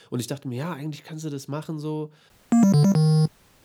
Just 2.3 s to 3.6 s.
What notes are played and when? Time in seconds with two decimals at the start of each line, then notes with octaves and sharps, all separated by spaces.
2.52 A#3
2.63 G3
2.74 D3
2.84 G3
2.95 D#3